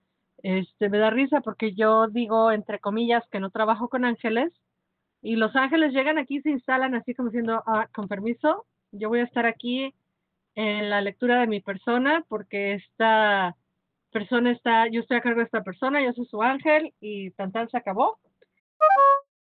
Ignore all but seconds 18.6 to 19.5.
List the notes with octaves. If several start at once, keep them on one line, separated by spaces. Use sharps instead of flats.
D#5
G5
C#5